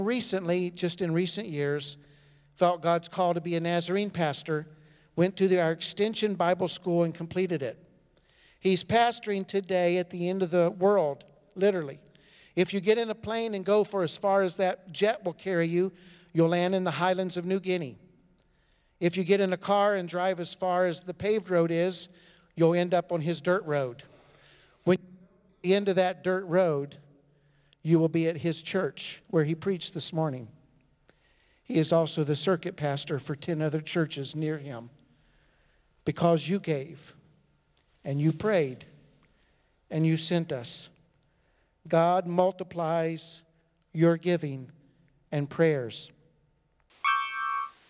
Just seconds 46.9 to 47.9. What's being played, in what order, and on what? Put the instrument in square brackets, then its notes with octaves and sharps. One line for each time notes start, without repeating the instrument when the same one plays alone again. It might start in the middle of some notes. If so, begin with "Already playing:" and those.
[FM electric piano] C#6 D6 E6 G6